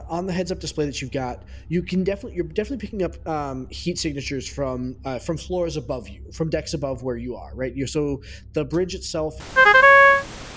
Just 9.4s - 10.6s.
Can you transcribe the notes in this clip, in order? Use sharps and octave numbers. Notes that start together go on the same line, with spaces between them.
C5
G#4
C5
C#5